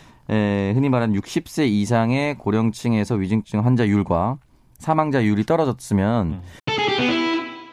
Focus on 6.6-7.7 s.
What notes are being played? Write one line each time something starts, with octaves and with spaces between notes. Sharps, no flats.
A4
G#4
G4
B3
E4